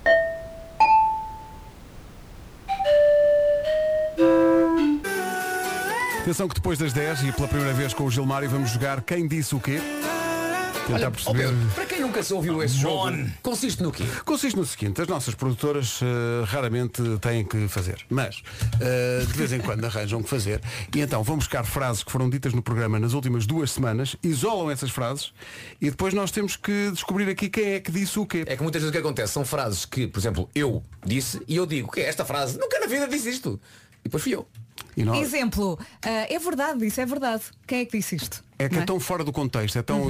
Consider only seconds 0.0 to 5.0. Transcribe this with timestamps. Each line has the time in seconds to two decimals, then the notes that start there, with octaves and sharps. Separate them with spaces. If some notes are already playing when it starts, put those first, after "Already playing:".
0.06 E5
0.80 A5
2.69 G5
2.84 D5
3.64 D#5
4.18 E4 C5
4.78 D4